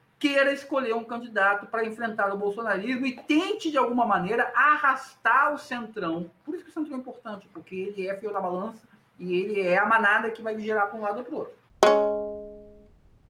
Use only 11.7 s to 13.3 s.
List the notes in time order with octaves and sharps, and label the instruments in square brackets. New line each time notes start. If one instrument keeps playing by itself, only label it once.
[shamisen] G#3 C#4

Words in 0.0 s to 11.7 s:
queira escolher um candidato para enfrentar o bolsonarismo e tente, de alguma maneira, arrastar o centrão. Por isso que o centrão é importante, porque ele é fio da balança e ele é a manada que vai gerar para um lado ou para o outro.